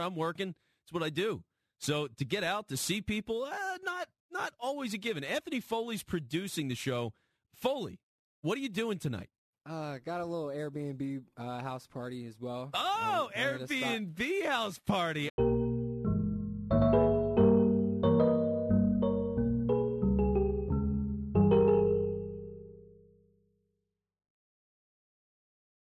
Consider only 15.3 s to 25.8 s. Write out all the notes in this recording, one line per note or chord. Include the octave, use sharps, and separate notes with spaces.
B1 B2 A#3 G4 A#4
G1 G2 E3 G#3
A#1 G#2 D#3 A#3 C#5 E5
C#5 E5
G#4 B4
G2 G3 A#3 G4 A#4
G2 E3 A#3 A#4 C#5
B4 D#5
G1 G2 G3 A#3
A#4 C#5
B1 B2 A#3
G#4 B4
C#2 C#3 G3
G#4
G4
D#2 C#3 G#3
G1 G2 E3 G3 G#4
G4 A#4
G#4